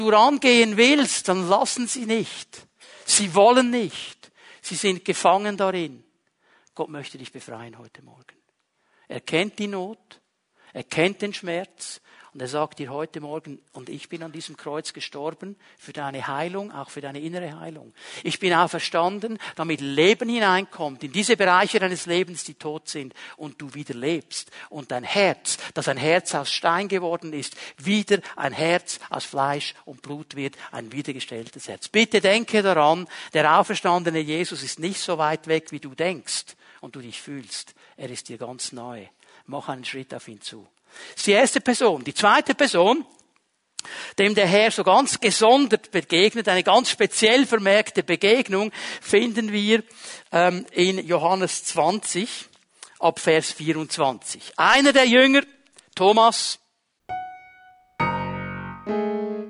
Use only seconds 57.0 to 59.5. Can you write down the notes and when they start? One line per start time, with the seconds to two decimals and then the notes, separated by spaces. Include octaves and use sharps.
57.09 F#5
58.00 F#1 A#5 D#6 C#7
58.87 G#3 A3 G#4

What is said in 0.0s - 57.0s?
du rangehen willst, dann lassen sie nicht. Sie wollen nicht. Sie sind gefangen darin. Gott möchte dich befreien heute Morgen. Er kennt die Not. Er kennt den Schmerz und er sagt dir heute Morgen, und ich bin an diesem Kreuz gestorben für deine Heilung, auch für deine innere Heilung. Ich bin auferstanden, damit Leben hineinkommt in diese Bereiche deines Lebens, die tot sind, und du wieder lebst. Und dein Herz, das ein Herz aus Stein geworden ist, wieder ein Herz aus Fleisch und Blut wird, ein wiedergestelltes Herz. Bitte denke daran, der auferstandene Jesus ist nicht so weit weg, wie du denkst und du dich fühlst. Er ist dir ganz neu. Mach einen Schritt auf ihn zu. Das ist die erste Person. Die zweite Person dem der Herr so ganz gesondert begegnet, eine ganz speziell vermerkte Begegnung, finden wir ähm, in Johannes 20 ab Vers 24. Einer der Jünger, Thomas,